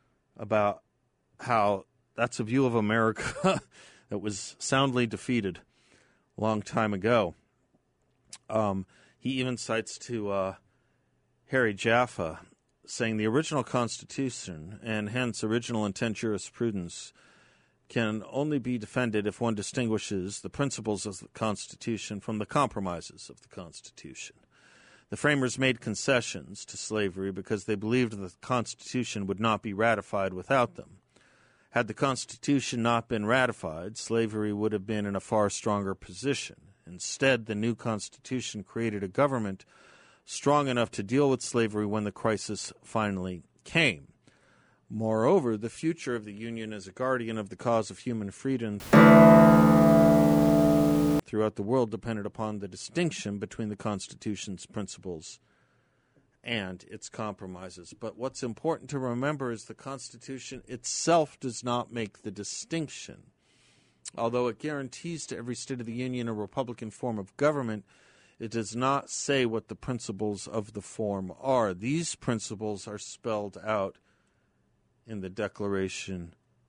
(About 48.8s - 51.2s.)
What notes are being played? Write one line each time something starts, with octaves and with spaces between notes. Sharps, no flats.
D2 E3